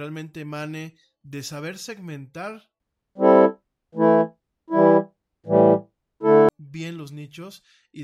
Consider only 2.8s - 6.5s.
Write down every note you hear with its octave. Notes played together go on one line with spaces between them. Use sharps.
G3 C4 E4 A4
E3 A3 E4
E3 G3 E4
A2 E3 G3
D3 A3 E4 A4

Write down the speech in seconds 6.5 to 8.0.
bien los nichos y